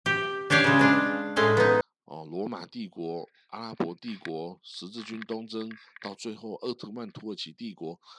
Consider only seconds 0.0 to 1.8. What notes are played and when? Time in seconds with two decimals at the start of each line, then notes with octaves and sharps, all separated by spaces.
0.06 G4
0.50 D4 G4 C#5 D5 F5
0.64 C#3 G#3
0.79 G#3 D4 F5
1.36 A2 G#3 A3 F5
1.57 B3 D#4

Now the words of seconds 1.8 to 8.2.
哦，罗马帝国、阿拉伯帝国、十字军东征，到最后鄂特曼土耳其帝国，